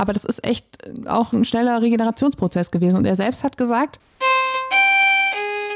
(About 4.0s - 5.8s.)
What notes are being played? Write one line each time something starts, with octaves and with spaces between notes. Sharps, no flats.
C5
G5
G#4